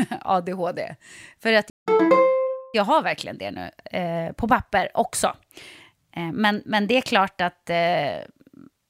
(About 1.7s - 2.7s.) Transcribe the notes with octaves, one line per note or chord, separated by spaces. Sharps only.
A4
E4
C5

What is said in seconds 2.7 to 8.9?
jag har verkligen det nu, eh, på papper också. Eh, men, men det är klart att eh,